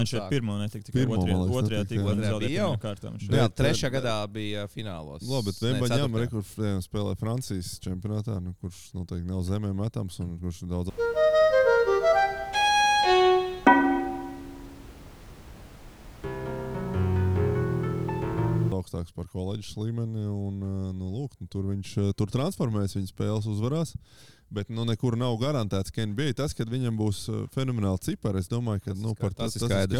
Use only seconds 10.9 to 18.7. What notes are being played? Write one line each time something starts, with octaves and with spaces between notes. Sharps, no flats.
A#4
D#5
D#5
C5
A#4
G4
E5
G5
G#5
F#4
C#4 F4
C2
A#3
F#3
F#2
B3
E1
F#4
A4
A5
A1
A#2